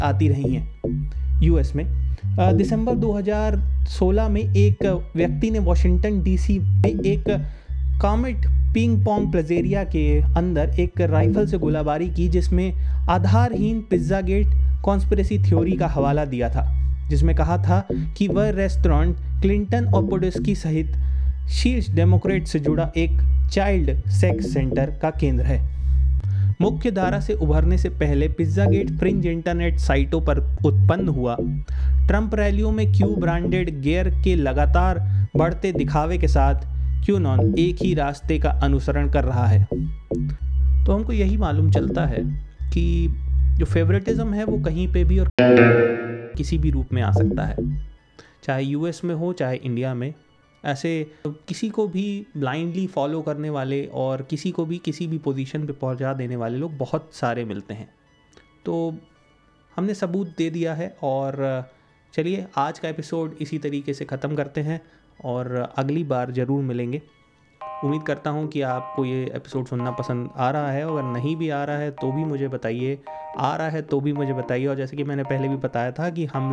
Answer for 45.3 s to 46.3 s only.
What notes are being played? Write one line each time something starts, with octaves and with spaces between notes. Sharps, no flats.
B2
A#2